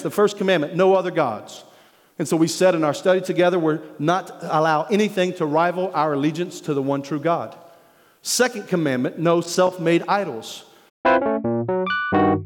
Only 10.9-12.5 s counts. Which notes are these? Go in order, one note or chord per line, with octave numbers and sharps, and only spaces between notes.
C4 E4 F4 B4 C5
A3 C#4
A#2
F#3
D6 F#6
G2 D#3 F#4